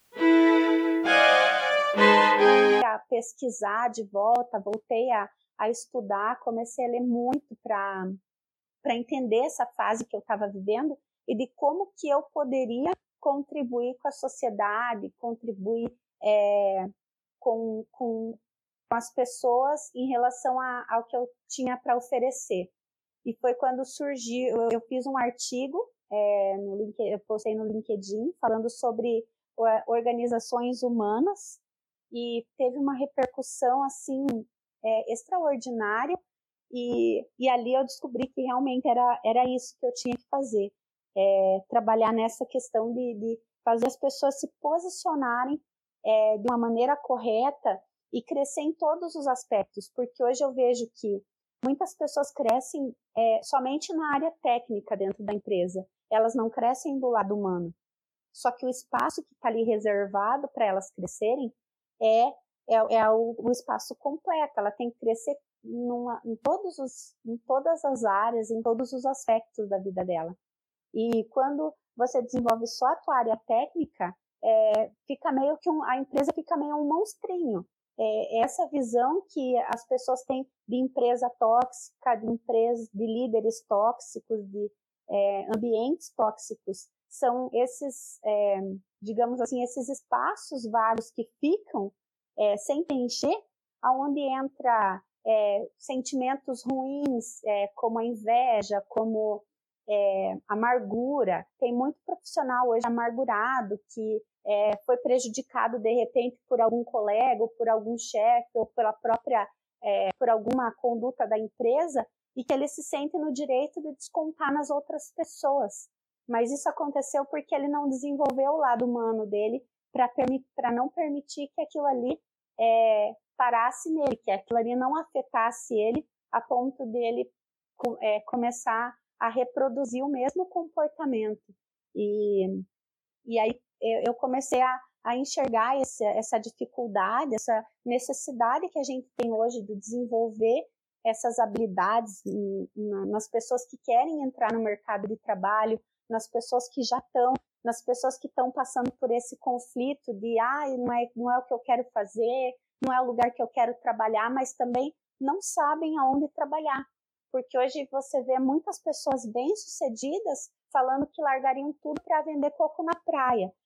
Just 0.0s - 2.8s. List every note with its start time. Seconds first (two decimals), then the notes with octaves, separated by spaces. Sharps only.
0.15 E4 A4 B4
1.06 C5 D5 D#5 F5 F#5 G#5
1.61 D5
1.97 G#3 D#4 B4 C5 A5 C6
2.38 C4 D#4 G#4 G5 G#5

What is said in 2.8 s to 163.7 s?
a pesquisar de volta, voltei a, a estudar, comecei a ler muito para para entender essa fase que eu estava vivendo e de como que eu poderia contribuir com a sociedade, contribuir é, com, com, as pessoas em relação a, ao que eu tinha para oferecer. E foi quando surgiu, eu, eu fiz um artigo, é, no link, eu postei no LinkedIn, falando sobre organizações humanas, e teve uma repercussão, assim, é, extraordinária, e, e ali eu descobri que realmente era, era isso que eu tinha que fazer, é, trabalhar nessa questão de, de fazer as pessoas se posicionarem é, de uma maneira correta e crescer em todos os aspectos, porque hoje eu vejo que muitas pessoas crescem é, somente na área técnica dentro da empresa, elas não crescem do lado humano. Só que o espaço que está ali reservado para elas crescerem é, é, é o, o, espaço completo, ela tem que crescer numa, em, todos os, em todas as áreas, em todos os aspectos da vida dela. E quando você desenvolve só a tua área técnica, é, fica meio que um, a empresa fica meio um monstrinho. É, essa visão que as pessoas têm de empresa tóxica, de empresas, de líderes tóxicos, de é, ambientes tóxicos, são esses, é, digamos assim, esses espaços vagos que ficam é, sem preencher, aonde entra é, sentimentos ruins, como a inveja, como é, amargura. Tem muito profissional hoje amargurado que é, foi prejudicado de repente por algum colega, ou por algum chefe, ou pela própria, é, por alguma conduta da empresa, e que ele se sente no direito de descontar nas outras pessoas. Mas isso aconteceu porque ele não desenvolveu o lado humano dele para não permitir que aquilo ali é, parasse nele, que aquilo ali não afetasse ele a ponto dele é, começar a reproduzir o mesmo comportamento. E, e aí eu comecei a, a enxergar essa, dificuldade, essa necessidade que a gente tem hoje de desenvolver essas habilidades nas pessoas que querem entrar no mercado de trabalho, nas pessoas que já estão, nas pessoas que estão passando por esse conflito de ah, não é, não é o que eu quero fazer, não é o lugar que eu quero trabalhar, mas também não sabem aonde trabalhar porque hoje você vê muitas pessoas bem-sucedidas falando que largariam tudo para vender coco na praia,